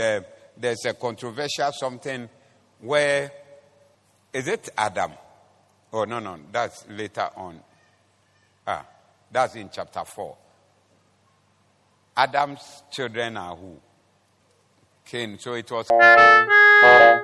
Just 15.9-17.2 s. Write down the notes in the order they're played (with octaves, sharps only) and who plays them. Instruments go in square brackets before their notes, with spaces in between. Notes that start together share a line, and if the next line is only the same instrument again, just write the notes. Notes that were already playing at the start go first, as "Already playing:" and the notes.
Already playing: [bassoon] A#2
[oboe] F4
A4
G#4
[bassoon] B2
A#2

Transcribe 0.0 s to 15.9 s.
uh, there's a controversial something where, is it Adam? Oh, no, no, that's later on. Ah, that's in chapter 4. Adam's children are who? Cain. So it was